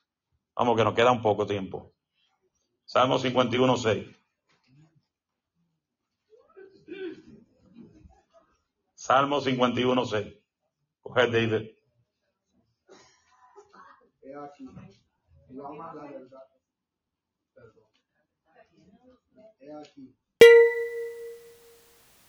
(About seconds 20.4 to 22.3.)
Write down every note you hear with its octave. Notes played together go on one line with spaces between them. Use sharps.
A#4 B6